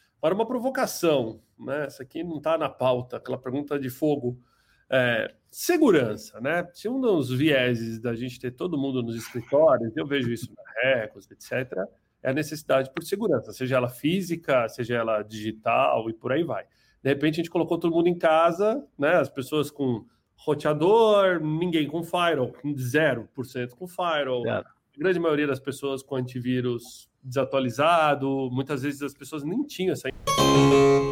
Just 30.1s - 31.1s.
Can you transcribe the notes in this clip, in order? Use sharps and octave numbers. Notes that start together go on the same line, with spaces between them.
C#5
C#2 C5
C#3
C#3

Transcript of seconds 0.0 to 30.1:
Para uma provocação, né? Essa aqui não está na pauta, aquela pergunta de fogo. É, segurança, né? Se um dos vieses da gente ter todo mundo nos escritórios, eu vejo isso na Recos, etc., é a necessidade por segurança, seja ela física, seja ela digital e por aí vai. De repente a gente colocou todo mundo em casa, né? As pessoas com roteador, ninguém com firewall, 0% com firewall, a grande maioria das pessoas com antivírus desatualizado, muitas vezes as pessoas nem tinham essa